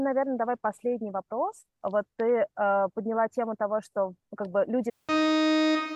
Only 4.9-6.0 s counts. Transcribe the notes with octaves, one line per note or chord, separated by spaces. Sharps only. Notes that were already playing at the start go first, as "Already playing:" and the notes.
D#4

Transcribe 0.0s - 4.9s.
наверное, давай последний вопрос. Вот ты э, подняла тему того, что ну, как бы люди